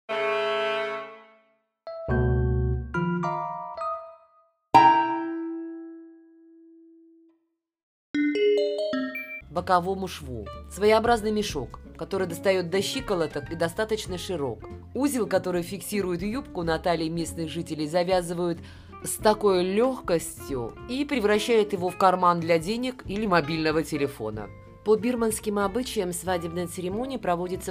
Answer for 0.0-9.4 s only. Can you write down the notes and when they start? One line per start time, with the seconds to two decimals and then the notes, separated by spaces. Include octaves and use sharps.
0.10 C#3 A3
1.87 E5
2.08 C#2 B2 A#3 F#4 G6
2.94 D#3 F3 F4 B5 F6
3.23 D#5 F5 A#5 B5 D6
3.78 E5 D#6
4.74 E4 G5 A#5
8.14 D4
8.35 G#4
8.57 D5
8.78 D#5
8.93 C4
9.15 D7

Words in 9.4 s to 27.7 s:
боковому шву. Своеобразный мешок, который достает до щиколоток и достаточно широк. Узел, который фиксирует юбку на талии местных жителей, завязывают с такой легкостью и превращает его в карман для денег или мобильного телефона. По бирманским обычаям свадебная церемония проводится